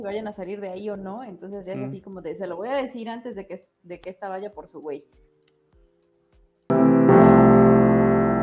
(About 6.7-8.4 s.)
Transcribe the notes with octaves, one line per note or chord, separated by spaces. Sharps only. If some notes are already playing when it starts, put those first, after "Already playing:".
Already playing: C3 E3 A3 E4
C2 C3 F3 A3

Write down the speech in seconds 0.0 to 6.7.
vayan a salir de ahí o no, entonces ya es Mm. así como de, se lo voy a decir antes de que, de que esta vaya por su güey.